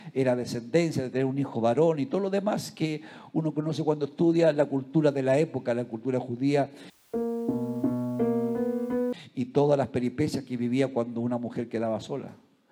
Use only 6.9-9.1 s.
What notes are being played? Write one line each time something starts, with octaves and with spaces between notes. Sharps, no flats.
A#3
B2
B2
A#3
B3
B3